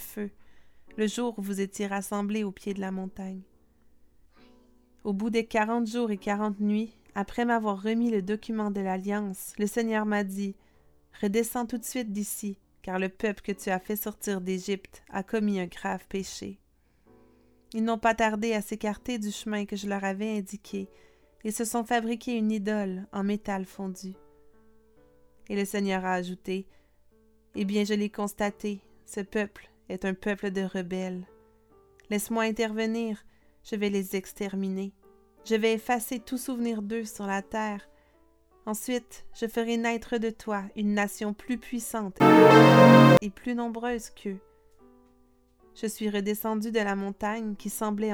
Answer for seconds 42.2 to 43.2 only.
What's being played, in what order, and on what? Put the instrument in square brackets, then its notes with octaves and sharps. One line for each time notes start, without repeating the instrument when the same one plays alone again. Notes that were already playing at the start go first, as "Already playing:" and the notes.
Already playing: [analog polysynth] C#3 F#3 A#3 D#4 A4
C5